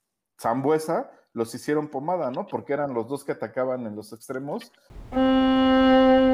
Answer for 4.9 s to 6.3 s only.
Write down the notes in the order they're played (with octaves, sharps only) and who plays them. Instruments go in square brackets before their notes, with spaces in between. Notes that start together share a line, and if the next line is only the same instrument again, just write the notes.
[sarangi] C4